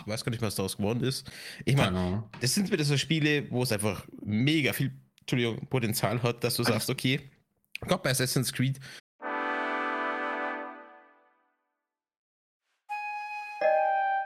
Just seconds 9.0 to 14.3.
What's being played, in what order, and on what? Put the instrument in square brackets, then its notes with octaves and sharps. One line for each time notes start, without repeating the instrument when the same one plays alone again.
[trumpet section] A3 B3 D4 E4 G4
[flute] G#5
[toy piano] D5 D#5 [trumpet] G5